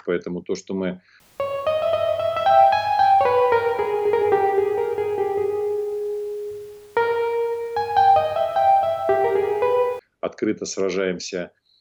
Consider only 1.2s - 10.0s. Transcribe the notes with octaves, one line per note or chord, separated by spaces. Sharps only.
C#5
D#5
E5
D#5
E5
E5
G5
G#5
G5
C#5
B4
A#4
G#4
G#4
A#4
G#4
G4
G#4
A#4
G#4
G4
G#4
A#4
G#5
G5
D#5
E5
G5
E5
G4
A#4
G#4
B4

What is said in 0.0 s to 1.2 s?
Поэтому то, что мы